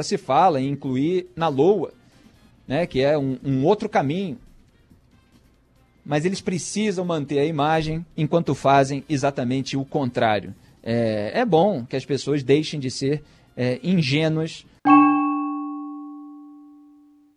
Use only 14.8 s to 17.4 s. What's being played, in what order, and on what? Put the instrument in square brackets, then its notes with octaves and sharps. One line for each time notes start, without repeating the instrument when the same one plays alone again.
[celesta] D4 G5 C#6 E7